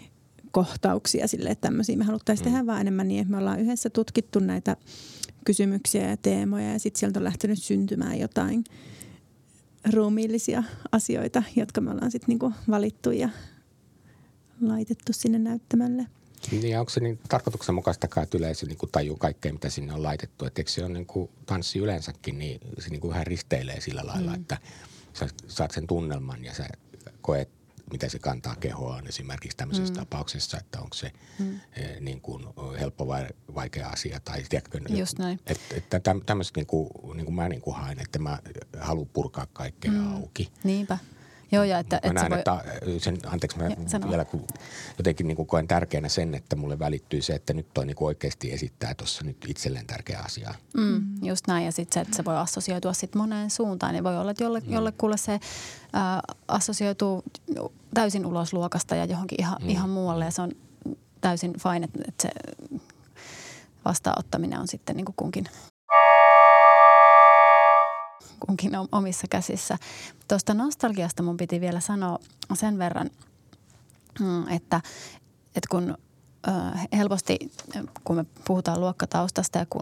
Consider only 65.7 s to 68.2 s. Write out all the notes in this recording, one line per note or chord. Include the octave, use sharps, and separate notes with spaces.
D5 E5 G#5 A#5 C#6 D6